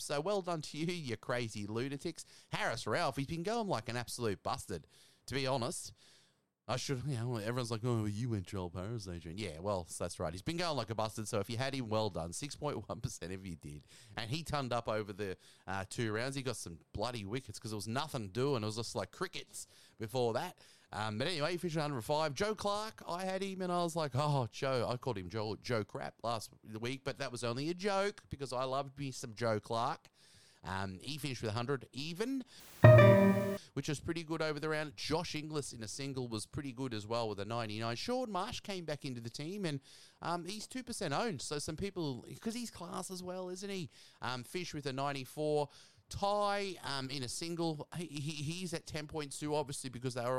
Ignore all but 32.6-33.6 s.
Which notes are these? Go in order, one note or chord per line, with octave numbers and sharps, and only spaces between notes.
A#2 D#5
G3 D5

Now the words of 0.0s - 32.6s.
So well done to you, you crazy lunatics. Haris Rauf, he's been going like an absolute busted. To be honest, I should, you know, everyone's like, oh, you went Joel Paris, Adrian. Yeah, well, that's right. He's been going like a busted. So if you had him, well done. 6.1% if you did. And he turned up over the uh, two rounds. He got some bloody wickets because there was nothing doing. It was just like crickets before that. Um, but anyway, he finished 105. Joe Clarke, I had him and I was like, oh, Joe. I called him Joe, Joe Crap last week, but that was only a joke because I loved me some Joe Clarke. Um, he finished with 100 even,